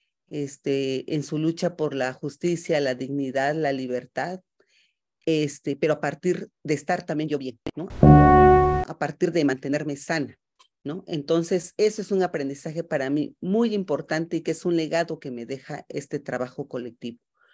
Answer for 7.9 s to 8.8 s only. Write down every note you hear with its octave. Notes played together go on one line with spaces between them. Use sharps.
D2 F#4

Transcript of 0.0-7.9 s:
este, en su lucha por la justicia, la dignidad, la libertad, este, pero a partir de estar también yo bien, ¿no?